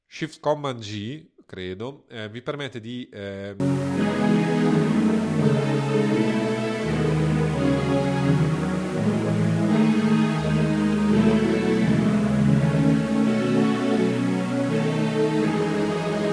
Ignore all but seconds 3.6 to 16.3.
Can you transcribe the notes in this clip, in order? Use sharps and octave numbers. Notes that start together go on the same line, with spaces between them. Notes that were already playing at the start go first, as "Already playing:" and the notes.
Already playing: F#2 C#3 F#3
E3 G#3 B3 D#4 G#4
F#2 D#3 A3
C#3 G#3 D#4 A4
B2 A3 E4 A4
D#2 D#3 G#3 B3
C#3 F#3 C#4 G#4
E2 D#3 F#3
A2 E3 G#3
D#3 A3 D#4 G#4
D#2 D#3 G#3 D#4
B2 F#3 A3 E4 A4
D#2 C#3 E3 G#3
D#3 A3 C#4
B2 A3 C#4 F#4 A4
B2 F#3 C#4
D#3 A3 D#4 A4
F#2 E3 G#3 D#4 G#4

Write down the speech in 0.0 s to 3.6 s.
Shift Command G credo, eh, vi permette di, eh,